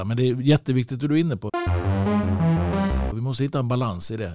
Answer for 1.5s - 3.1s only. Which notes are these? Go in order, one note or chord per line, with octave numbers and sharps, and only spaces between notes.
F4
F2
G2
G#3
F#2
E3
F2
G3
C2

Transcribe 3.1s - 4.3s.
Vi måste hitta en balans i det.